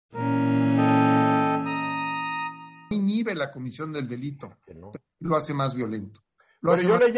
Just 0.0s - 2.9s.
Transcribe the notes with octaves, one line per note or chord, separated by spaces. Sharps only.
A#2 E3 C#4 A#4
A4 D#5 G5
A#5 D#6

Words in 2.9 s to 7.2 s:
inhibe la comisión del delito, lo hace más violento. Pero yo leí